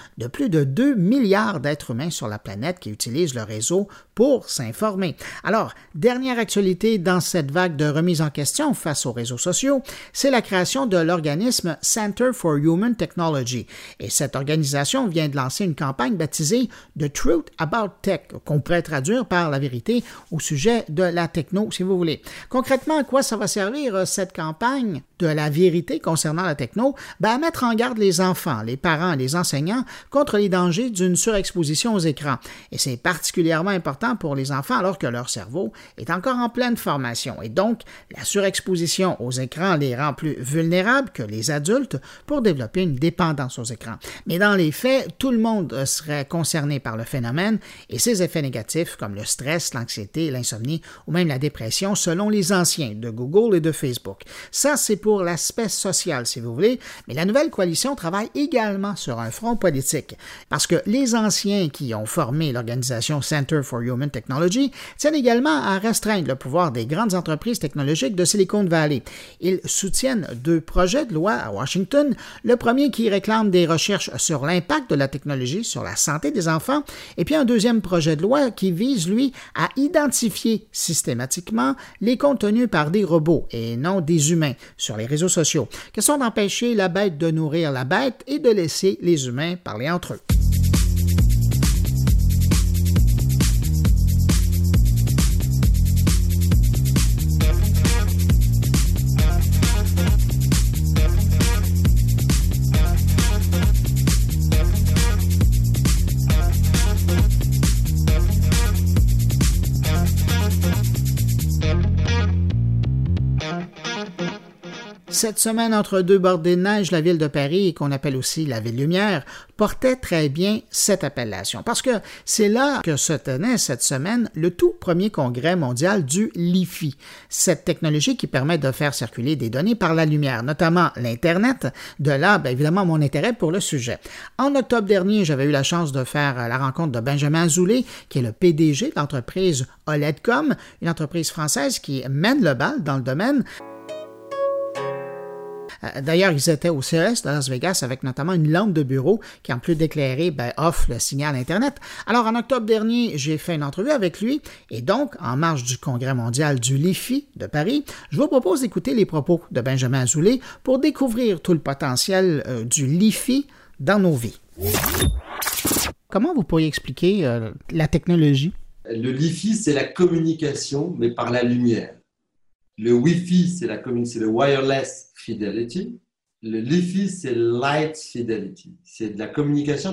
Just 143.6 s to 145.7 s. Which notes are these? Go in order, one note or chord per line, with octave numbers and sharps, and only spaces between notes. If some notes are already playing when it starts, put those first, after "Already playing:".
Already playing: A2 F#3 C#4
D#5
C#5
C#3 F3 C4 C#5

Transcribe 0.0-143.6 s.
de plus de 2 milliards d'êtres humains sur la planète qui utilisent le réseau pour s'informer. Alors, dernière actualité dans cette vague de remise en question face aux réseaux sociaux, c'est la création de l'organisme Center for Human Technology. Et cette organisation vient de lancer une campagne baptisée The Truth About Tech, qu'on pourrait traduire par la vérité au sujet de la techno, si vous voulez. Concrètement, à quoi ça va servir euh, cette campagne de la vérité concernant la techno? Ben, à mettre en garde les enfants, les parents, les enseignants contre les dangers d'une surexposition aux écrans. Et c'est particulièrement important pour les enfants alors que leur cerveau est encore en pleine formation. Et donc, la surexposition aux écrans les rend plus vulnérables que les adultes pour développer une dépendance aux écrans. Mais dans les faits, tout le monde serait concerné par le phénomène et ses effets négatifs comme le stress, l'anxiété, l'insomnie ou même la dépression selon les anciens de Google et de Facebook. Ça, c'est pour l'aspect social, si vous voulez, mais la nouvelle coalition travaille également sur un front politique parce que les anciens qui ont formé l'organisation Center for Human Technology tiennent également à restreindre le pouvoir des grandes entreprises technologiques de Silicon Valley. Ils soutiennent deux projets de loi à Washington, le premier qui réclame des recherches sur l'impact de la technologie sur la santé des enfants, et puis un deuxième projet de loi qui vise, lui, à identifier systématiquement les contenus par des robots et non des humains sur les réseaux sociaux. Question d'empêcher la bête de nourrir la bête et de laisser les humains parler entre eux. Cette semaine, entre deux bordées de neige, la ville de Paris, qu'on appelle aussi la ville lumière, portait très bien cette appellation. Parce que c'est là que se tenait cette semaine le tout premier congrès mondial du LiFi, cette technologie qui permet de faire circuler des données par la lumière, notamment l'Internet. De là, bien évidemment, mon intérêt pour le sujet. En octobre dernier, j'avais eu la chance de faire la rencontre de Benjamin Azoulay, qui est le PDG de l'entreprise OLEDcom, une entreprise française qui mène le bal dans le domaine.